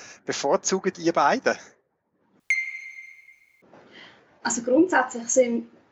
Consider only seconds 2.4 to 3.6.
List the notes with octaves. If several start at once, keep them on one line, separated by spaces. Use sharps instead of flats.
C7